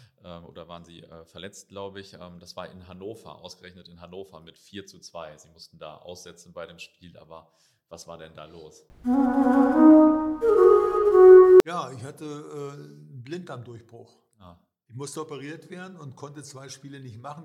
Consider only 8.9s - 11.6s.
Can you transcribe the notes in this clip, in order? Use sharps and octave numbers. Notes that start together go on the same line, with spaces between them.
B3
C#4
B3
C#4
B3
C#4
B3
D#4
A#4
G#4
F#4
G#4
G#4
F#4
F#4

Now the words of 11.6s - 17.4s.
Ja, ich hatte äh, einen Blinddarmdurchbruch. Ah. Ich musste operiert werden und konnte zwei Spiele nicht machen.